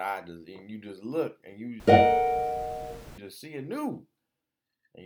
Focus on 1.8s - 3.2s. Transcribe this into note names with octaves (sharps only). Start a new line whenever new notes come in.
A#4 D#5 F#5